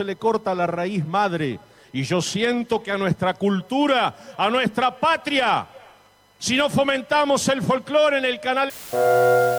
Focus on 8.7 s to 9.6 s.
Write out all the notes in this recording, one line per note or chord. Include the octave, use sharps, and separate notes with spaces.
B2 F5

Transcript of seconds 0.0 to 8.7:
le corta la raíz madre. Y yo siento que a nuestra cultura, a nuestra patria, si no fomentamos el folclore en el canal